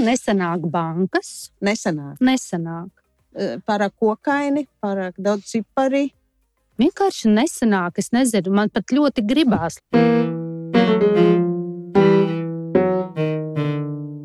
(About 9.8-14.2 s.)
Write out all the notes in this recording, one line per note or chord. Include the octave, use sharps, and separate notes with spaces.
E3 A#3
F#3 A#3
A3
G#3
F3
E3 G3
F#3
D#3
D3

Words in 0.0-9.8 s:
nesanāk bankas. Nesanāk. nesanāk. Pārāk kokaini, pārāk daudz cipari. Vienkārši nesanāk. Es nezinu, man pat ļoti gribās,